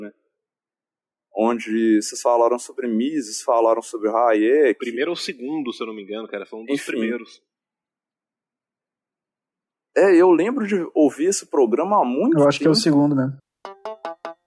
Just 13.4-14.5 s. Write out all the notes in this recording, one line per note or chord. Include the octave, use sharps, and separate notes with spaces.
G3
A3
E3
E3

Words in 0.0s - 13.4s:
né, onde vocês falaram sobre Mises, falaram sobre Hayek. Primeiro ou segundo, se eu não me engano, cara, foi um dos Enfim, primeiros. É, eu lembro de ouvir esse programa há muito tempo. Eu acho que é o segundo mesmo.